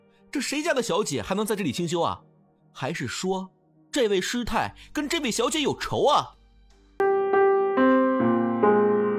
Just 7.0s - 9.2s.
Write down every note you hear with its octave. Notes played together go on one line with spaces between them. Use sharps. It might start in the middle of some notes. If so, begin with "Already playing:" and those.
Already playing: G4
G4
C4
A#2
G#3